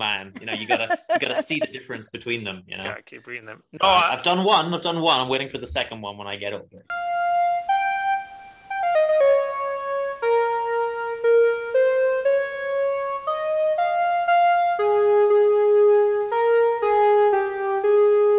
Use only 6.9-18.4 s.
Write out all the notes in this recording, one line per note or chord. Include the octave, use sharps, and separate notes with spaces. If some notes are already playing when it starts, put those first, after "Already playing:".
Already playing: F5
G5
G5
F5
D#5
D#5
C#5
A#4
A#4
C5
C#5
D#5
F5
F5
G#4
G#4
A#4
G#4
G4
G#4